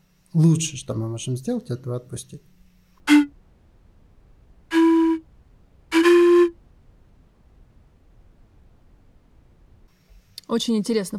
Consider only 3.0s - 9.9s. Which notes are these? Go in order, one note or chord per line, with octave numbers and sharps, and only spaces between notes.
D4
E4
E4
F4